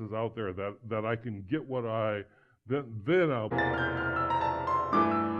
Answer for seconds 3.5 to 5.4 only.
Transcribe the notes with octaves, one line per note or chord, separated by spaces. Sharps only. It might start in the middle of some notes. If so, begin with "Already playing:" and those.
Already playing: E1 E2 C3 E3 A#3
A6
F6
G6
F6
E6
A#5
A5
C6
G2 E3 A3 D6
E6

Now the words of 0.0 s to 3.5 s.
is out there, that, that I can get what I, then, then I'll